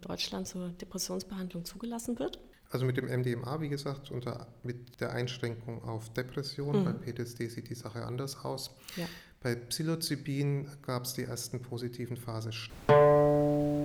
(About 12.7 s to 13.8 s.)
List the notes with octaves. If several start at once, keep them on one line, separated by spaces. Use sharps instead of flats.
D3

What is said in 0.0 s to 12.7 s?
Deutschland zur Depressionsbehandlung zugelassen wird? Also mit dem MDMA, wie gesagt, unter, mit der Einschränkung auf Depression. Mhm. Bei PTSD sieht die Sache anders aus. Ja. Bei Psilocybin gab es die ersten positiven Phase